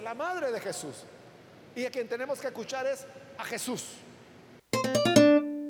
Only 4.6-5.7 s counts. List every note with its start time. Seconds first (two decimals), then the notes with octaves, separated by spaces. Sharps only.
4.73 C5
4.84 C4
4.95 D5
5.05 F4
5.16 D4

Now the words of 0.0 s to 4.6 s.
la madre de Jesús. Y a quien tenemos que escuchar es a Jesús.